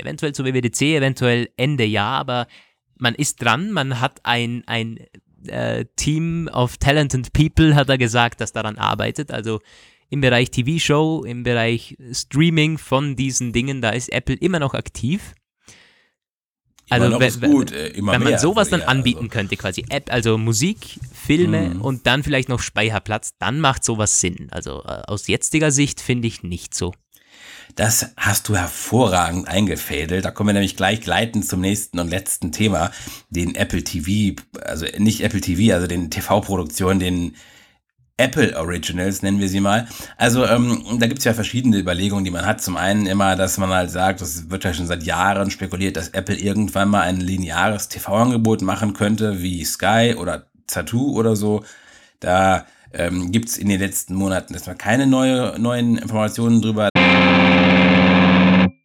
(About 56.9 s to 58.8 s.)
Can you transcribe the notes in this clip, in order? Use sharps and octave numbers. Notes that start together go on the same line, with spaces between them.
F#2 C4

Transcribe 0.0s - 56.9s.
Eventuell zur WWDC, eventuell Ende Jahr, aber man ist dran, man hat ein, ein äh, Team of talented people, hat er gesagt, das daran arbeitet. Also im Bereich TV-Show, im Bereich Streaming von diesen Dingen, da ist Apple immer noch aktiv. Also wenn, gut, äh, wenn man sowas dann anbieten also. könnte, quasi App, also Musik, Filme mhm. und dann vielleicht noch Speicherplatz, dann macht sowas Sinn. Also äh, aus jetziger Sicht finde ich nicht so. Das hast du hervorragend eingefädelt. Da kommen wir nämlich gleich gleitend zum nächsten und letzten Thema, den Apple TV, also nicht Apple TV, also den TV-Produktionen, den Apple Originals, nennen wir sie mal. Also ähm, da gibt's ja verschiedene Überlegungen, die man hat. Zum einen immer, dass man halt sagt, das wird ja schon seit Jahren spekuliert, dass Apple irgendwann mal ein lineares TV-Angebot machen könnte, wie Sky oder Tattoo oder so. Da ähm, gibt in den letzten Monaten erstmal keine neue, neuen Informationen drüber.